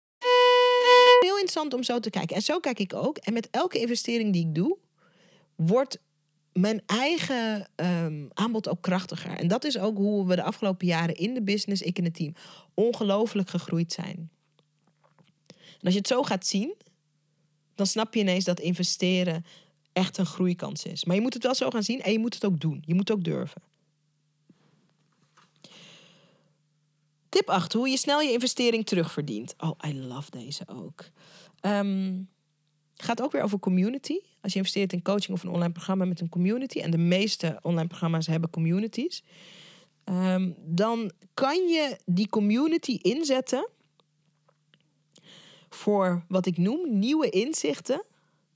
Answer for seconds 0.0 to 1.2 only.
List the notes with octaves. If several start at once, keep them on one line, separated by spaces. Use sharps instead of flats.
B4
B4